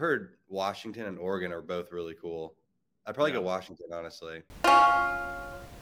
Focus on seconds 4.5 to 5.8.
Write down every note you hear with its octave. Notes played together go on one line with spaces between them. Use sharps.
C#4 F4